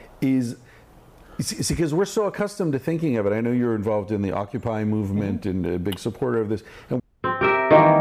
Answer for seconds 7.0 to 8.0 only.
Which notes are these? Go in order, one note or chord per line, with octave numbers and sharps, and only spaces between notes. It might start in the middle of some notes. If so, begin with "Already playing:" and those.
C4
G4 A#4 E5
D#3 E3 G3 A#3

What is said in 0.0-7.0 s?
is. See, because we're so accustomed to thinking of it. I know you're involved in the Occupy movement and a big supporter of this, and